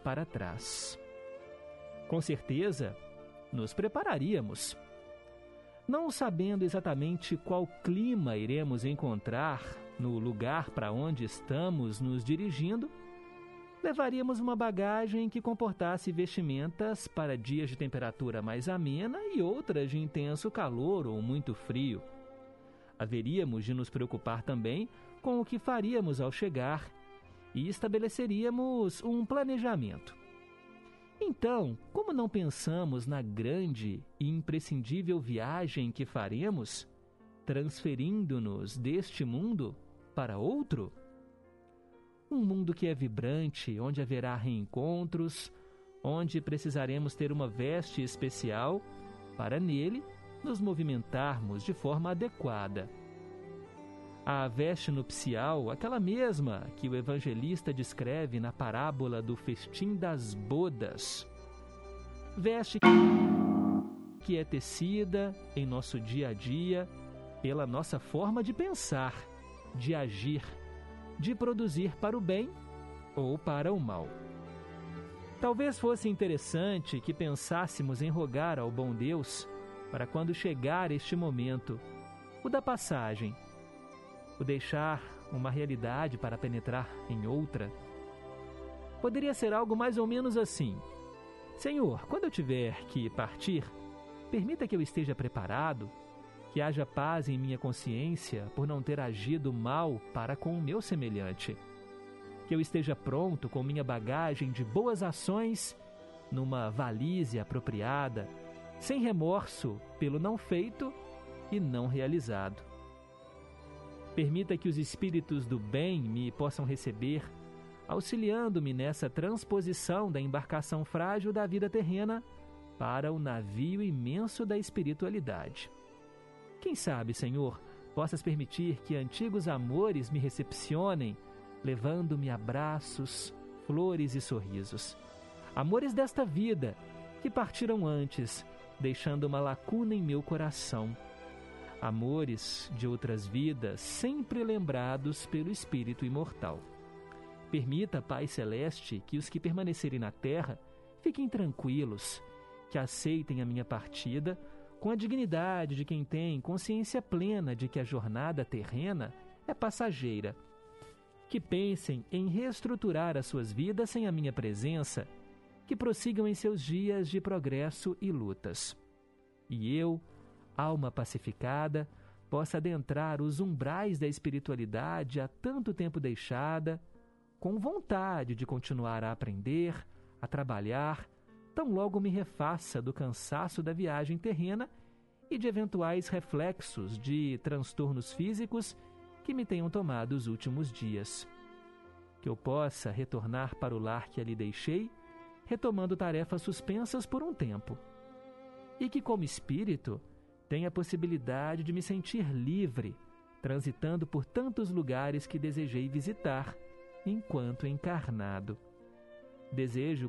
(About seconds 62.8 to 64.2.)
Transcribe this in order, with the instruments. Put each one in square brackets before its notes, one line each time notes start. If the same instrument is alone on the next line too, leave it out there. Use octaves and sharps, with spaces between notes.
[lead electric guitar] F2 G#2 [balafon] A3 F4 A#5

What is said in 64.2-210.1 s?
que é tecida em nosso dia a dia pela nossa forma de pensar, de agir, de produzir para o bem ou para o mal. Talvez fosse interessante que pensássemos em rogar ao bom Deus para quando chegar este momento, o da passagem, o deixar uma realidade para penetrar em outra. Poderia ser algo mais ou menos assim: Senhor, quando eu tiver que partir, permita que eu esteja preparado, que haja paz em minha consciência por não ter agido mal para com o meu semelhante que eu esteja pronto com minha bagagem de boas ações numa valise apropriada, sem remorso pelo não feito e não realizado. Permita que os espíritos do bem me possam receber, auxiliando-me nessa transposição da embarcação frágil da vida terrena para o navio imenso da espiritualidade. Quem sabe, Senhor, possas permitir que antigos amores me recepcionem levando-me abraços, flores e sorrisos. Amores desta vida que partiram antes, deixando uma lacuna em meu coração. Amores de outras vidas sempre lembrados pelo Espírito imortal. Permita, Pai Celeste, que os que permanecerem na terra fiquem tranquilos, que aceitem a minha partida com a dignidade de quem tem consciência plena de que a jornada terrena é passageira que pensem em reestruturar as suas vidas sem a minha presença, que prossigam em seus dias de progresso e lutas. E eu, alma pacificada, possa adentrar os umbrais da espiritualidade há tanto tempo deixada, com vontade de continuar a aprender, a trabalhar, tão logo me refaça do cansaço da viagem terrena e de eventuais reflexos de transtornos físicos que me tenham tomado os últimos dias. Que eu possa retornar para o lar que ali deixei, retomando tarefas suspensas por um tempo. e que, como espírito, tenho a possibilidade de me sentir livre, transitando por tantos lugares que desejei visitar enquanto encarnado. Desejo